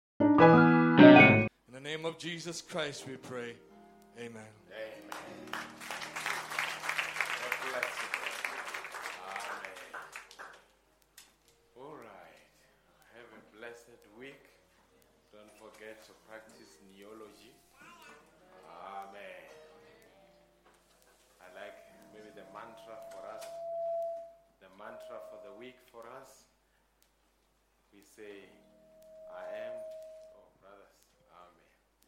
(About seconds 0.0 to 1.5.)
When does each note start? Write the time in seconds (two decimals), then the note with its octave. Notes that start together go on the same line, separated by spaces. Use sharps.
0.20 D4 D#4
0.38 E3 B4 D#5 G#5 B5 D6
0.53 B3 D#6 F6
0.99 C3 F#3 D4 D#5
1.16 G#1 A2 F#5 C#7 D#7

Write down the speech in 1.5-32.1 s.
In the name of Jesus Christ, we pray. Amen. Amen. Amen. All right. Have a blessed week. Don't forget to practice kneeology. Amen. I like maybe the mantra for us. The mantra for the week for us. We say, I am. Oh, brothers.